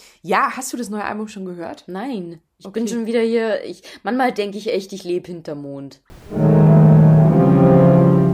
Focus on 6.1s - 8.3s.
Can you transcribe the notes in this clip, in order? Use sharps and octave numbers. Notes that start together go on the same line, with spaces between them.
A#2 D#3 F#3 G#3 A3
C#3 E3 F3 G3 C4